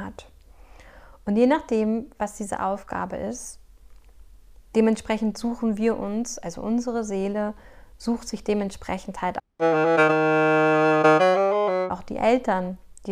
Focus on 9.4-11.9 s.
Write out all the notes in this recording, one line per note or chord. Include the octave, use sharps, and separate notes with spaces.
E3
D#3
E3
D#3
D#3
D#3
F#3
G3
G#3
F#3